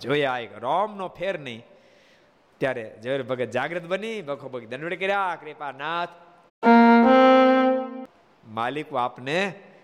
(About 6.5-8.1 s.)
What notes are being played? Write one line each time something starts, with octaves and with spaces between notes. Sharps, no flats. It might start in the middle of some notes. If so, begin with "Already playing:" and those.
A#3
C4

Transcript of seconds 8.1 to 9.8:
માલિક આપને